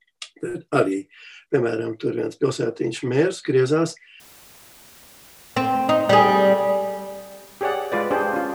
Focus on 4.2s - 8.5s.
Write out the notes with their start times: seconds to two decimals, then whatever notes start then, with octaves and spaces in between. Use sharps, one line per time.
5.56 C4
5.89 D#4
6.09 G3 G#4
7.61 G4 G#4 C#5 D5 F#5
7.92 G#3 F4 B4 D5
8.11 D4 G4 G#4 C5
8.33 C#4 F4